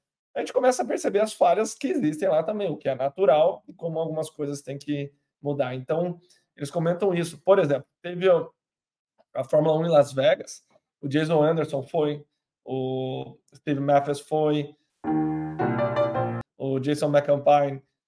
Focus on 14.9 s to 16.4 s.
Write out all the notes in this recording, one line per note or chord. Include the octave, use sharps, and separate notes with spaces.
D#2 D#3
C2 A#2 F#4
D5
D5
A#1 A#2 C5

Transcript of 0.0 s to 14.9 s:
A gente começa a perceber as falhas que existem lá também, o que é natural e como algumas coisas têm que mudar. Então, eles comentam isso. Por exemplo, teve a Fórmula 1 em Las Vegas, o Jason Anderson foi, o Steve Matthews foi,